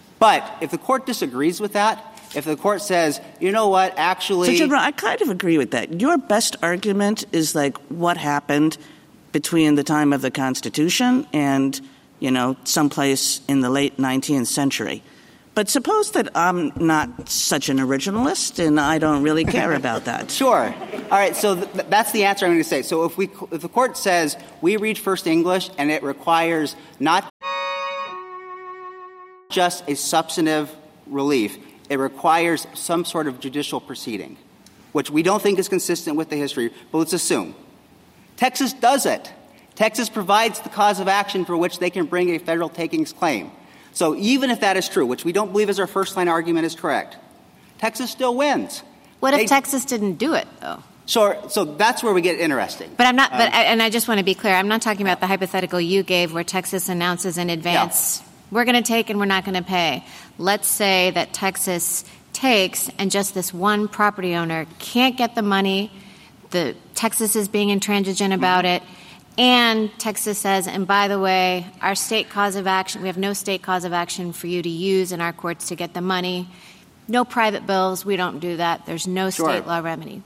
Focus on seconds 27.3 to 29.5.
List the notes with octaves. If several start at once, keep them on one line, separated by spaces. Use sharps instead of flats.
C#5 A#5 D#6 F#6
F#4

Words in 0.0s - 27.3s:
But if the court disagrees with that, if the court says, you know what, actually, So, General, I kind of agree with that. Your best argument is like what happened between the time of the Constitution and, you know, someplace in the late 19th century. But suppose that I'm not such an originalist and I don't really care about that. Sure. All right. So th- that's the answer I'm going to say. So if we, if the court says we read First English and it requires not